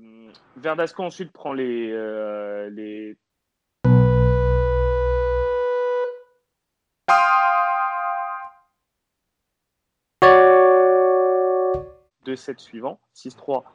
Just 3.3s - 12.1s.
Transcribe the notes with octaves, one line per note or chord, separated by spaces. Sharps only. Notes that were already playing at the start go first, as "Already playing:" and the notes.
B1 B4
F5 G5 C6 D#6 F6
F#4 C#5 D5